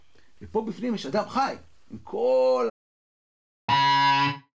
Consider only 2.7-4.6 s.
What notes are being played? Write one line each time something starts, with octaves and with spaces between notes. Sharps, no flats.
C#3